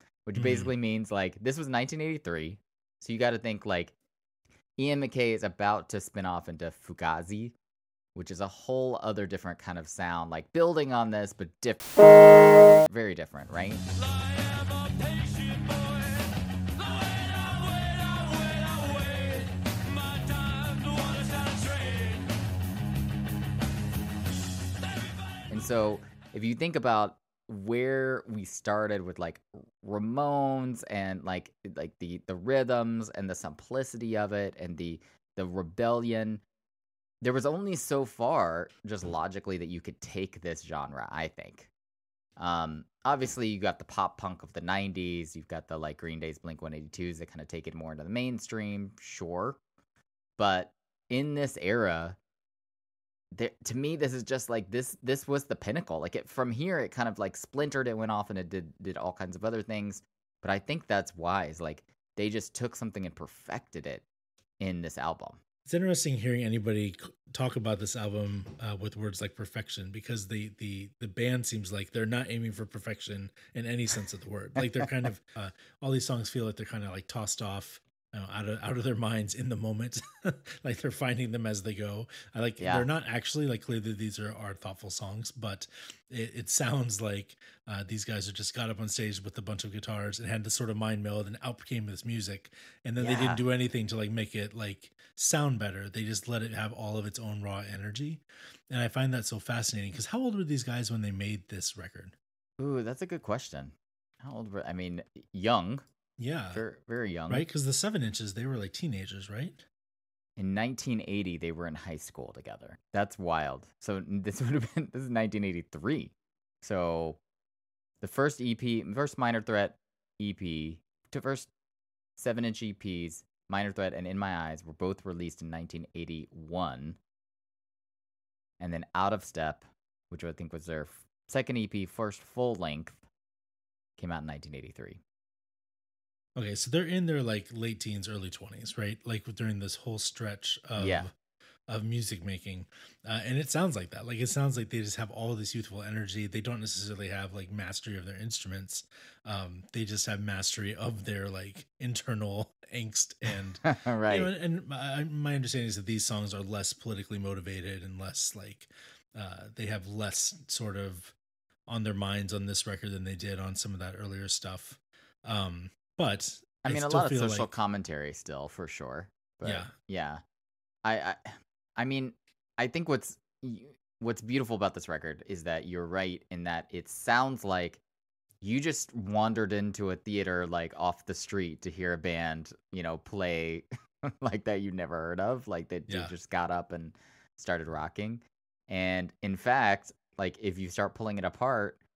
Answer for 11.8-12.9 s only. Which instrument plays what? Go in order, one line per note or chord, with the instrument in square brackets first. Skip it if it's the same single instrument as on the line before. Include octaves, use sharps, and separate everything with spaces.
[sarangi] D#3 [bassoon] G#3